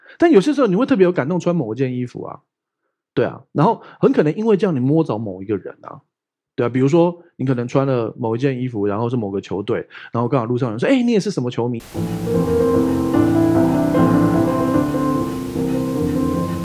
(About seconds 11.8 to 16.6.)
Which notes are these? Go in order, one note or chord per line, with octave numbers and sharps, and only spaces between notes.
A#1 A2 E3
A#3
F1 E2 E3 C4
A#3
C4
F1 E2 C3 E3 C4
A1 A2 E3 D4
E4
C2 C3 E3 E4
D4
A#1 A2 E3 C4
D4
C2 C3 E3 E4
C4
C4
D2 D3 D4
C4
C2 A#2
C2 C3 E3 A#3
C4
F1 E2 D3 A#3
C4
G1 F2 E3 C4